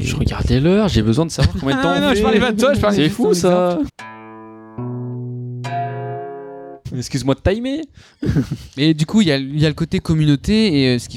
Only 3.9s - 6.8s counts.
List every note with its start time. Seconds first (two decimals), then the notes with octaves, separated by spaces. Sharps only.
3.99 A2
4.78 B2
5.64 C#3 F3